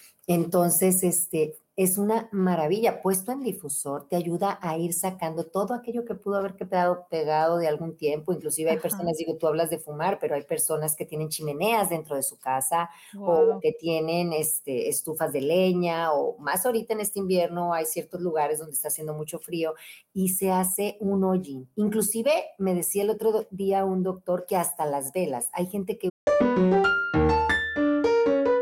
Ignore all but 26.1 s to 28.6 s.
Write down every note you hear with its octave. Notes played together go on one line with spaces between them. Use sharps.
D5
B3
F#3
G4
F6
D#2
A5
A6
D4
A#4
C#4
B4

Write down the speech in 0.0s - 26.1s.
Entonces, este, es una maravilla. Puesto en difusor, te ayuda a ir sacando todo aquello que pudo haber quedado pegado de algún tiempo. Inclusive hay personas, digo, tú hablas de fumar, pero hay personas que tienen chimeneas dentro de su casa o que tienen este, estufas de leña o más ahorita en este invierno hay ciertos lugares donde está haciendo mucho frío y se hace un hollín. Inclusive me decía el otro día un doctor que hasta las velas, hay gente que